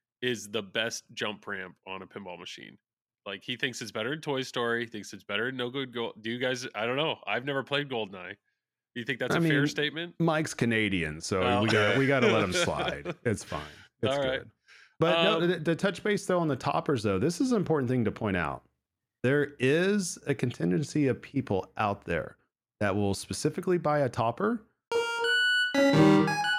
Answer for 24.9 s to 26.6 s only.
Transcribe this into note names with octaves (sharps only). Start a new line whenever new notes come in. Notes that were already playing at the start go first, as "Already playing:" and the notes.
A#4
F#6
C#4 B6
D#3 G3
G#5
F#6